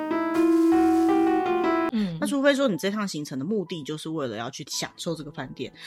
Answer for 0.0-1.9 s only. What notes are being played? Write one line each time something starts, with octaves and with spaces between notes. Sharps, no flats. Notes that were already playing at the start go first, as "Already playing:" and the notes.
Already playing: D#4
E4
E4 F4
F#4
G4
F#4
F4
E4